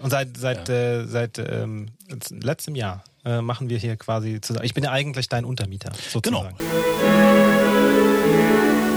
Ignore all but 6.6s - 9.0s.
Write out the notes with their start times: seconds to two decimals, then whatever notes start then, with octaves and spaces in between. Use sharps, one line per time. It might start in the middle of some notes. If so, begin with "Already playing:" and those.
Already playing: E3 A3 E4
6.70 B4
7.00 E3 G#3 B3 E4 C#5
7.61 G#3 C#4 E4 B4
7.91 A4
8.22 E3 A3 D4 G#4
8.52 F#4